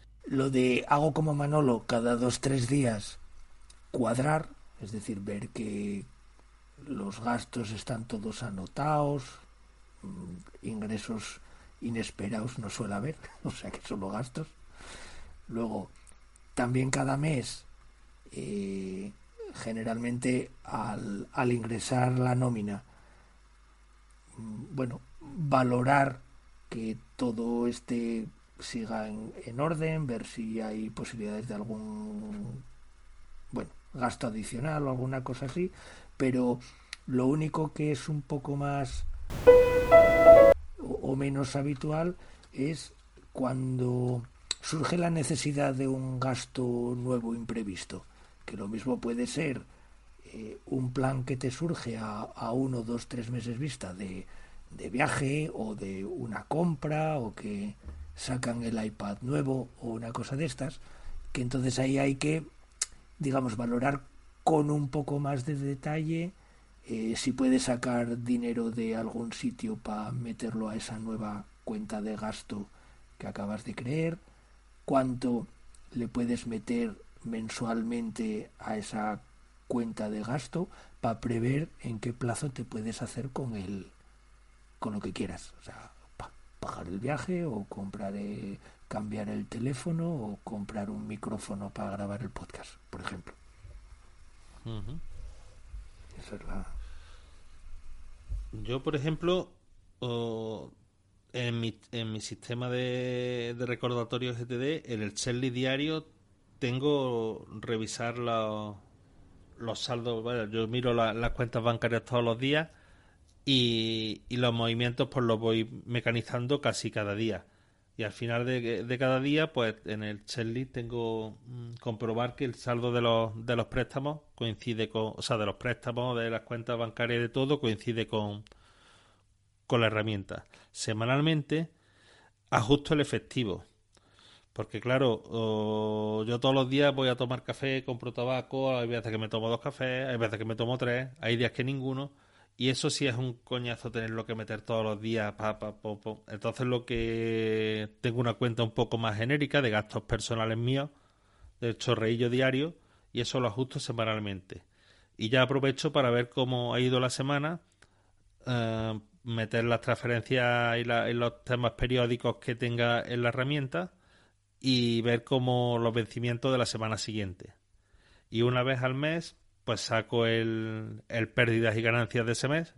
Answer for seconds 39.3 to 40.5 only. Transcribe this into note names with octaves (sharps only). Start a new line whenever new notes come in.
B4
E5
E5
C#5